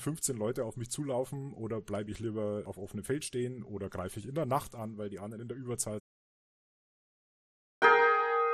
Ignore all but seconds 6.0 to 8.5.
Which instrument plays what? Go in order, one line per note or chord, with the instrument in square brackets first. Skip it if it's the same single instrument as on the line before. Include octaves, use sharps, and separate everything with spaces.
[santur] G#4 A#4 G5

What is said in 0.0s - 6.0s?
15 Leute auf mich zulaufen, oder bleibe ich lieber auf offenem Feld stehen, oder greife ich in der Nacht an, weil die anderen in der Überzahl